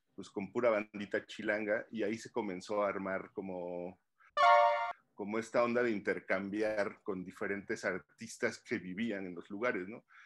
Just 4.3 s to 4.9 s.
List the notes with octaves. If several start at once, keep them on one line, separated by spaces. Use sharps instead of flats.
D5 F5 A#5 C#6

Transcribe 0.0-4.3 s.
pues con pura bandita chilanga, y ahí se comenzó a armar como